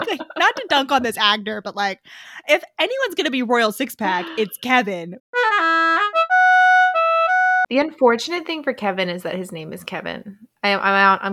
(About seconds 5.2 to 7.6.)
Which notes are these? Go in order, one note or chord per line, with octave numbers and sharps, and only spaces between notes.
B4
A4
G#4
E4
G#4
E5
F#5
E5
F#5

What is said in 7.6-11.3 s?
the unfortunate thing for kevin is that his name is kevin I, i'm out i'm